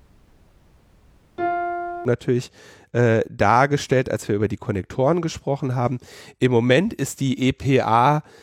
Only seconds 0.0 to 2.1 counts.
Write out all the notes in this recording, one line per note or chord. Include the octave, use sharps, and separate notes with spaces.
F4